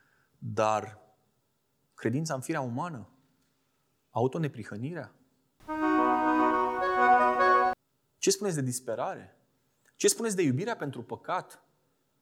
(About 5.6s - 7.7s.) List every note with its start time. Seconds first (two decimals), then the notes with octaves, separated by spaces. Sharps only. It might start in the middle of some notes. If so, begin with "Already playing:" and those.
5.68 D#4
5.82 F#4
5.97 B3
6.11 D#4
6.25 B3
6.38 F#4
6.53 F#4
6.68 F#4
6.81 F#4 C#5
6.96 B3
7.01 F#5
7.10 B3
7.19 D#5
7.24 F#4
7.39 F#4 C#5
7.53 B3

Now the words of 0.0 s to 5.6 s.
Dar credința în firea umană, autoneprihănirea,